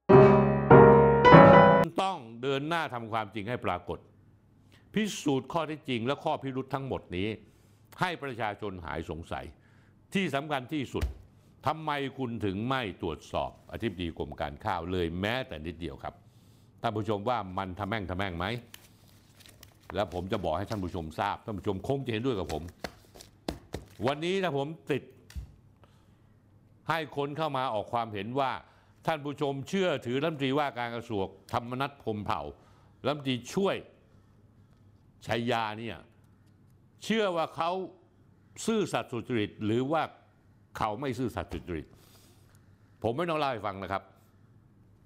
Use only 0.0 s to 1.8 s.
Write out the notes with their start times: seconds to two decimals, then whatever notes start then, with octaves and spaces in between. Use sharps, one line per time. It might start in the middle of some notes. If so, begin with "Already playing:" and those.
0.09 C#2 B2 G3
0.70 C#2 B2 G3 A#4
1.25 B4
1.32 G#1 G2 E3 C#5
1.53 B4